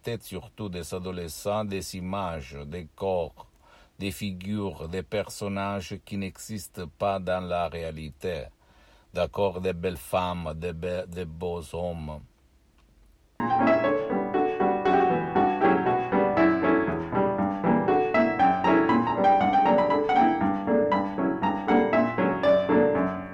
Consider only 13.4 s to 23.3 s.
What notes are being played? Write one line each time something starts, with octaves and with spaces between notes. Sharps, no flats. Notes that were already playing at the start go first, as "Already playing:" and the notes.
Already playing: A#2 A#5
G5
A#3 C#4 E4
E5
D3 C#5
G3 B3
D3 F#4
G3 B3 F#4
F#2 F#4
G4
F#4
E3 B3
G2 F#4
F#3 C#4 E4 G4
B2 F#4
G3 B3 D4
F#2 E4
D3 F#3 C#4 E4
E2
B2 G3
G2
E3 G3 A#3
D3 F#4
A#3 E4 E5
F#2 G5
D3 F#3 C#4 E4 A#5
A#2 B5
A#5
G3 B3 D4
G5
G2 F#5
G5
F#3 A#3 D4 A#5
B5
D3 B5
F#5
A#3 E4 G5
G2
D3 A#3 D4
G2 B5
F#3 C#4 E4
G2 A#5
D3 G3 A#3 F#5
A#2 E5
F#3 C#4
F#2 D5
D3 F#3 A#3 D4
F#2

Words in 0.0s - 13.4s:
tête surtout des adolescents des images, des corps, des figures, des personnages qui n'existent pas dans la réalité. D'accord? Des belles femmes, des, beaux hommes,